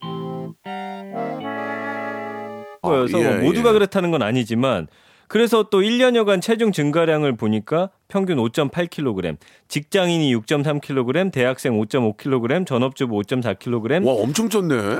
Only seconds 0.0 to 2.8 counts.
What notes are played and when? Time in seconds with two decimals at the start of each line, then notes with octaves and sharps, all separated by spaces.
0.02 A2 C3 E3 C4 C6
0.66 G3 F5 F#5 A#5
1.12 D#3 A#3 C4 C#5 E5 F5
1.40 A2 C#4 A4 E5 F#5
1.56 G#4 D5